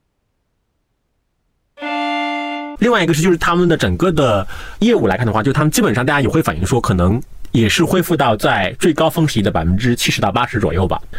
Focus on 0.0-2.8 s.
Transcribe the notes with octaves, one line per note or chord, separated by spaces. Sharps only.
D4 F5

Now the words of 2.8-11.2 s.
另外一个是，就是他们的整个的业务来看的话，就他们基本上大家也会反映说，可能。也是恢复到在最高峰时期的百分之七十到八十左右吧，